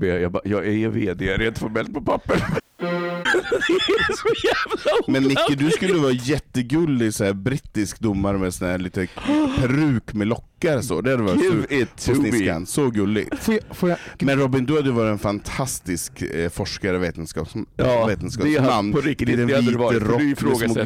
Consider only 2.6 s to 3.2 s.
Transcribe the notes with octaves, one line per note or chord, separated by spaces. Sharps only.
F3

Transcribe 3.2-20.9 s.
det är så jävla Men. Nicke, du skulle vara jättegullig så här, brittisk domare med sån här lite peruk med lockar så. Det hade varit Give så, it to på me. sniskan. Så gulligt. Får jag, får jag, Men Robin, du hade varit en fantastisk eh, forskare, vetenskaps, Ja, vetenskapsman. det hade- på riktigt, I det du vita varit, för du rock med små ifrågasätter